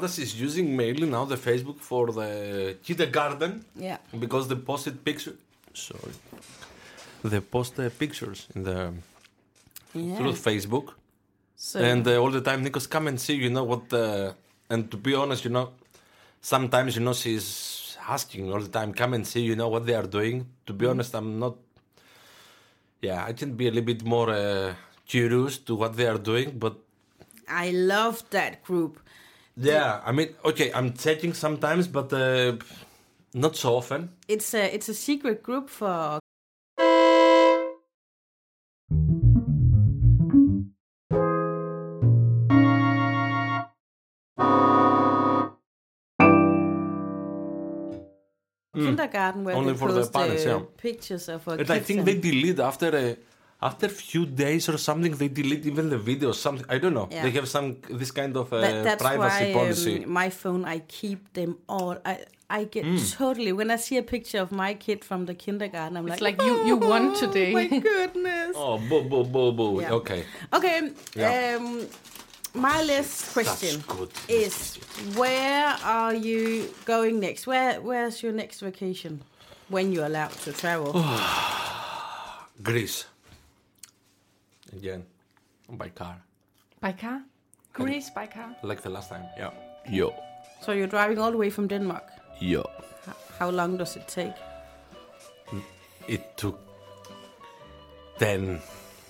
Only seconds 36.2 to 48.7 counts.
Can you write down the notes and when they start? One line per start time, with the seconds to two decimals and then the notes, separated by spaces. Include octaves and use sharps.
36.79 E4 C5
38.91 D#2
39.09 E3
39.22 A#1
39.35 A#3
39.47 D2
39.58 E1
39.73 G#2
39.86 C#2
40.02 A#1
40.19 E3
40.33 C#4
40.47 G2
41.11 E3 G#4 C5
42.02 A#2
42.50 C#4 D#4 F5 A#5 C#6
44.39 G#2 C#3 B3 C4 D#4 F#4
46.19 G2 E3 G5 D6 D7 E7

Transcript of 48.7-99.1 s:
kindergarten where Mm. Only they for the post parents, uh, yeah. pictures of and kids. i think and- they delete after a after few days or something they delete even the video something i don't know Yeah. they have some this kind of uh, That- that's privacy why policy Um, my phone, I keep them all. I I get Mm. totally when I see a picture of my kid from the kindergarten, I'm It's like, like you you won "Oh, today. My goodness. Oh, boo, boo, boo, boo. Yeah. Okay. Okay. Yeah. Um, my last question is: Where are you going next? Where Where's your next vacation? When you're allowed to travel? Greece. Again. By car. By car? Greece by car? Like the last time. Yeah. Yo. so you're driving all the way from Denmark. Yo. H- How long does it take? It took 10